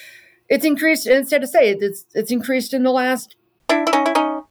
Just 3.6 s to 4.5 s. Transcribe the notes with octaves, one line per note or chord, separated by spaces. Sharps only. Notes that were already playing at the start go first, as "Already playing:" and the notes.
D4 E4
E4
C#4 D#4
E4
C#4 D#4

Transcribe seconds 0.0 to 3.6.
it's increased. Instead to say it's it's increased in the last